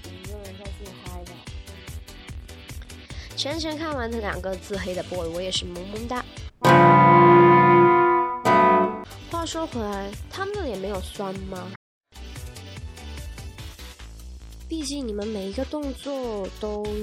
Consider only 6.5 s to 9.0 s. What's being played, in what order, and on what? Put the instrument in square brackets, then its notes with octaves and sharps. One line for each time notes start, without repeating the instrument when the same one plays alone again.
[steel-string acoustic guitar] G2 C#3 F3 [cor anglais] B3 [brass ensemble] F4
[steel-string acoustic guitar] G2 F#3 A3 [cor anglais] B3